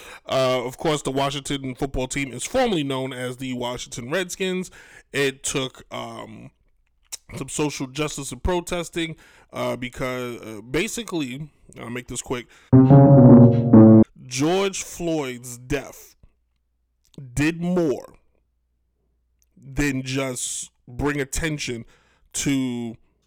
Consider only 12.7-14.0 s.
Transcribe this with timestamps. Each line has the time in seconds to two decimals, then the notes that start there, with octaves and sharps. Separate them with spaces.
12.73 C3
12.90 C#3
13.06 C#3
13.17 B2
13.29 A#2
13.73 A2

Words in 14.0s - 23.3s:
George Floyd's death did more than just bring attention to